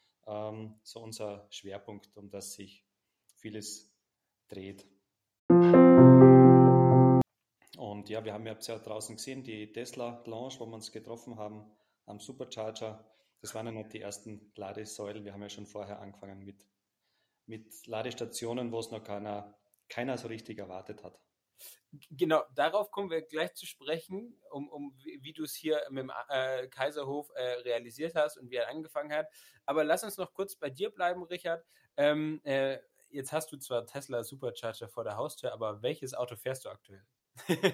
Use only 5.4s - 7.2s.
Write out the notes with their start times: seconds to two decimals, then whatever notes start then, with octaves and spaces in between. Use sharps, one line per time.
5.50 F3
5.74 C4
5.97 C3
6.21 G4
6.44 F3
6.68 C4
6.91 C3